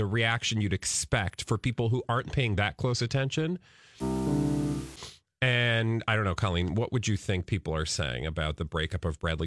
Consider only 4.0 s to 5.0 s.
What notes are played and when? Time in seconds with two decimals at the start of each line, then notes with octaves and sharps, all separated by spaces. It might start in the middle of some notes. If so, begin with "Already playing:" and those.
Already playing: C2 G3
4.26 D3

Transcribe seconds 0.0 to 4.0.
reaction you'd expect for people who aren't paying that close attention.